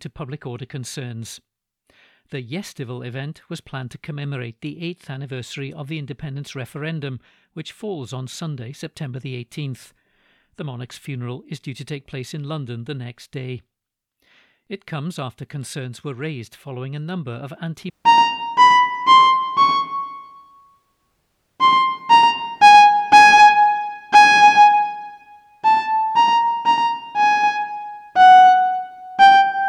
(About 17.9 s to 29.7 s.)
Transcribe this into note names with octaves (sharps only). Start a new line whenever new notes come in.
A#5
B5
C6
C#6
C6
A#5
G#5
G#5
G#5
A5
A#5
A#5
G#5
F#5
G5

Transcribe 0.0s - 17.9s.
to public order concerns. The Yestival event was planned to commemorate the 8th anniversary of the independence referendum, which falls on Sunday, September the 18th. The monarch's funeral is due to take place in London the next day. It comes after concerns were raised following a number of anti